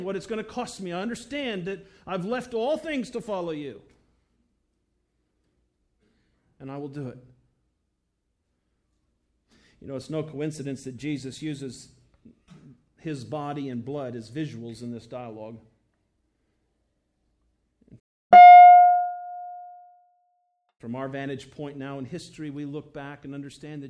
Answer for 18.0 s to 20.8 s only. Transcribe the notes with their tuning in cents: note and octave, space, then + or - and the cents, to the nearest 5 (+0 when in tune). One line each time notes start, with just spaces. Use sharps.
F5 +35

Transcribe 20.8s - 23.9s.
from our vantage point now in history, we look back and understand that